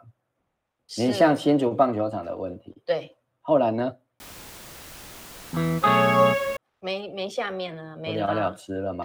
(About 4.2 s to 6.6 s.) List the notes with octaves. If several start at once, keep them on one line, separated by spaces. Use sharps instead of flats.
E2 E3
B1 A3 G#4 C#5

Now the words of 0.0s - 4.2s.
嗯、你像新竹棒球场的问题，对。后来呢？